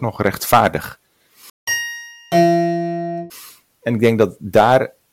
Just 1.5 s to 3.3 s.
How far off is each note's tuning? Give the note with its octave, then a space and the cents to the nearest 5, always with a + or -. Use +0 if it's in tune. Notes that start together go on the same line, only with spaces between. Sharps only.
A#5 +10
F3 -45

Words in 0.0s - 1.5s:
nog rechtvaardig.